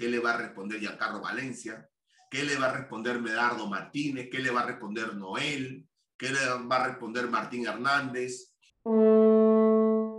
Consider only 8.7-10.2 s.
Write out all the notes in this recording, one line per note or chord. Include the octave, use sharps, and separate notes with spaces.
A3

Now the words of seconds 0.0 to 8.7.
¿Qué le va a responder Giancarlo Valencia? ¿Qué le va a responder Medardo Martínez? ¿Qué le va a responder Noel? ¿Qué le va a responder Martín Hernández?